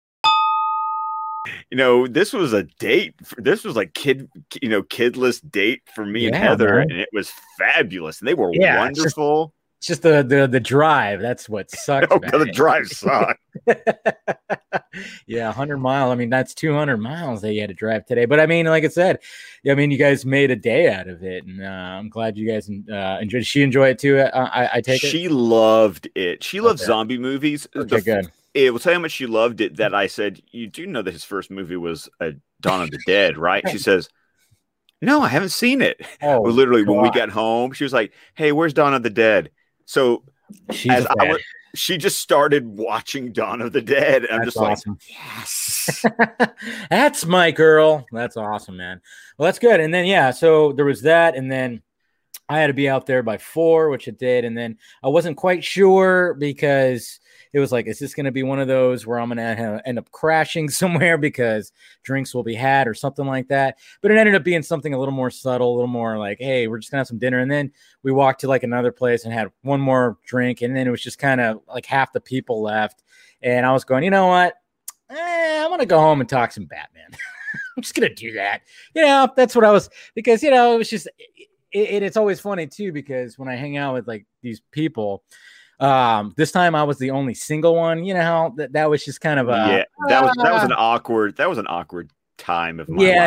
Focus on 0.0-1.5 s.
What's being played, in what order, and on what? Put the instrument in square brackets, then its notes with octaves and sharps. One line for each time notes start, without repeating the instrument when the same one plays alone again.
[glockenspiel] A5 D#6